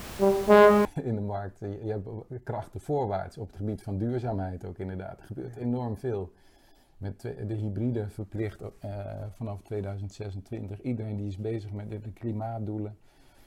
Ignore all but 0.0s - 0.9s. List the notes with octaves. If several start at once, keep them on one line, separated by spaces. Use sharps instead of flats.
G3
G#3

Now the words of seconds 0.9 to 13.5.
in de markt. Je, je, hebt krachten voorwaarts op het gebied van duurzaamheid ook inderdaad. Er gebeurt enorm veel. Met de hybride verplicht uh, vanaf 2026. Iedereen die is bezig met de klimaatdoelen.